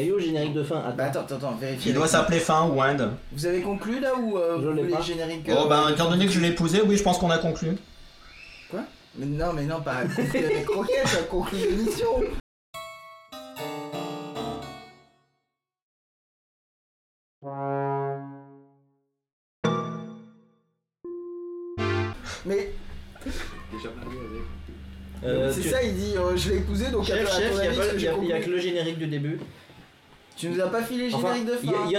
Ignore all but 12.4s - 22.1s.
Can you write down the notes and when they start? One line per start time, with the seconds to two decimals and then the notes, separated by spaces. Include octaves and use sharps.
12.74 E5 C#6
13.32 C4 D#5
13.56 D3 D#3 G#4 F#5 A5 A#5
13.93 D3 D#3 F3 G#3
14.35 D2 A2 C#3 A#3 C4
14.62 F#4
17.43 C#3
19.64 B2 E3 A3 A#4 D6
21.04 F4
21.77 G2 A3 F4 G4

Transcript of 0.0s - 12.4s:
Et yo, générique de fin. Attends. Bah attends, attends, attends, vérifie. Il doit s'appeler fin ou end. Vous avez conclu là ou euh, Je vous les génériques Oh, euh, ben, étant donné que je l'ai épousé, oui, je pense qu'on a conclu. mais Non, mais non, pas conclu avec Croquette, ça conclu l'émission.